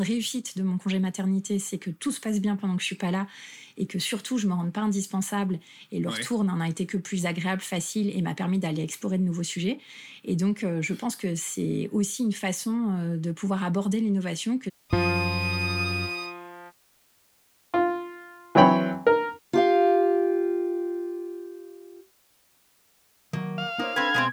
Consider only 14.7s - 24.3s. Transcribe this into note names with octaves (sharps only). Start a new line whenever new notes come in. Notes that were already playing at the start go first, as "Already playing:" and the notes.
F#2 F3 F4 D#6
F4
E3 F#3 C4 C#5 G5 B5
A#4
F4 G4 F5
D#3 E3 F#3 A#3
F5
A#3 D#4 C5 C#5
C4 D4 A4 B4 G5 G#6
B2 G#3 B3 C4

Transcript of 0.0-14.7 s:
de réussite de mon congé maternité, c'est que tout se passe bien pendant que je suis pas là et que surtout je me rende pas indispensable et le retour n'en a été que plus agréable, facile et m'a permis d'aller explorer de nouveaux sujets. Et donc euh, je pense que c'est aussi une façon de pouvoir aborder l'innovation que